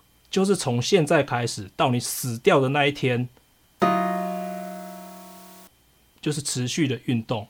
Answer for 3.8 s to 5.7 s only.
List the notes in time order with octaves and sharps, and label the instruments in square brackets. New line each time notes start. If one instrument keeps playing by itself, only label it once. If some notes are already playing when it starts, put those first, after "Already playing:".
[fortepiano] F#3 E4 [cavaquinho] F4 D#5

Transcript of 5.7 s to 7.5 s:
就是持续的运动。